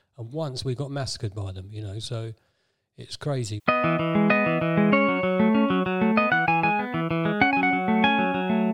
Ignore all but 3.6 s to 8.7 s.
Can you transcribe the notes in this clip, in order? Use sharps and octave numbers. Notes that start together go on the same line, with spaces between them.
B3 D#5
E3
E3
G#3
B3 D#5
E3
E3
G#3
C#4 C#5
F#3
F#3
A3
C#4
F#3
F#3
A3
B3 D#5
E3 F#5
E3 G#5
G#3 G#5
B3
E3
E3
G#3
C#4 F#5
F#3 G#5
F#5
F#3
A3
C#4 G#5
F#3
F#3
A3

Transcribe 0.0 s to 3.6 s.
and once we got massacred by them. You know, so it's crazy.